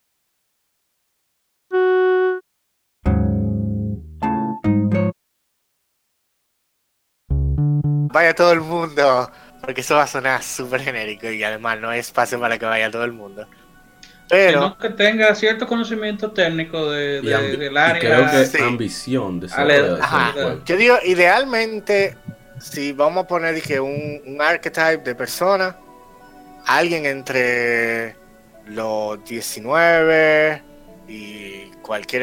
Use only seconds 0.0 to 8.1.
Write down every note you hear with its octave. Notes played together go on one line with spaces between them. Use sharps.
F#4
D#2 G#2 C#3 F#3
C#2 A2 C#3 A5
G#2 G3 B3 D#4
F3 C#5
C#2
D3
D3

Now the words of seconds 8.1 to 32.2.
vaya todo el mundo, porque eso va a sonar súper genérico y además no hay espacio para que vaya todo el mundo. Pero que tenga cierto conocimiento técnico de, del área. creo que ambición de ser Yo digo, idealmente, si vamos a poner dije, un, un archetype de persona, alguien entre los 19 y cualquier